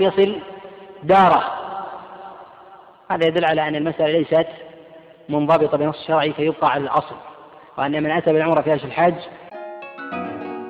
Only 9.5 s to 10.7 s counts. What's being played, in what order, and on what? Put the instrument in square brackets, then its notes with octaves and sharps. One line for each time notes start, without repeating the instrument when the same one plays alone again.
[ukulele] F4 D#5 G#5
[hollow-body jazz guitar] C#5 [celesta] E7
[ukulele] C#4 B4 [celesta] E6 F#6
[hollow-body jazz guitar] F#2 B3 [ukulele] D#4 E4 F#4 [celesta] F5 D#6 D#7
[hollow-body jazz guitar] A2 A#3 [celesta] D4
[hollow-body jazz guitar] A#3 F#4 [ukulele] G#5